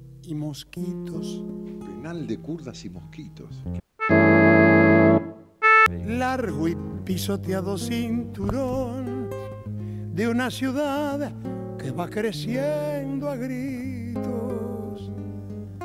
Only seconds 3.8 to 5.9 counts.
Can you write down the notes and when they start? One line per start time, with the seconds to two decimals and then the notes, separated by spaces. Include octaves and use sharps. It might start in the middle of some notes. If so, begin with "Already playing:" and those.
4.01 A4
4.09 G2 E3 A3 C#4 E4 G#4
5.64 A4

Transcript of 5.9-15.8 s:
largo y pisoteado cinturón de una ciudad que va creciendo a gritos.